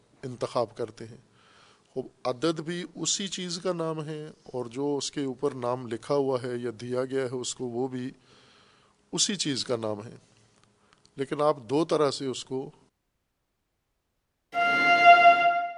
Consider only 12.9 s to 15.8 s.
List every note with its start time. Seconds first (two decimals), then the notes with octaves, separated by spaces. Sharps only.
14.58 F5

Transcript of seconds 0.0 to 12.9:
انتخاب کرتے ہیں۔ خوب، عدد بھی اسی چیز کا نام ہے اور جو اس کے اوپر نام لکھا ہوا ہے یا دیا گیا ہے اس کو وہ بھی اسی چیز کا نام ہے۔ لیکن آپ دو طرح سے اس کو